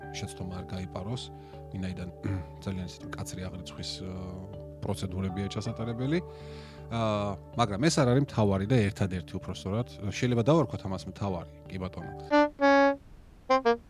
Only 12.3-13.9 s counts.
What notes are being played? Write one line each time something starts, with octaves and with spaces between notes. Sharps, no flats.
D4
C#4
C4
A#3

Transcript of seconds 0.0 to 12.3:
შეცდომა არ გაიპაროს, ვინაიდან ძალიან ისეთი მკაცრი აღრიცხვის პროცედურებია ჩასატარებელი. აა, მაგრამ ეს არ არის მთავარი და ერთადერთი უფრო სწორად. შეიძლება დავარქვათ ამას მთავარი, კი ბატონო,